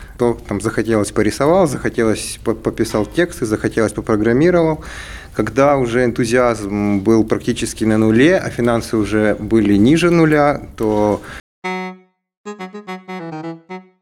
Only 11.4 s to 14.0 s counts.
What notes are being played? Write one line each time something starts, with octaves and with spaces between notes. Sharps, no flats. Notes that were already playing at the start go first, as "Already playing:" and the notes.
F#3
G#3
F#3
G#3
F#3
F#3
E3
D#3
E3
F#3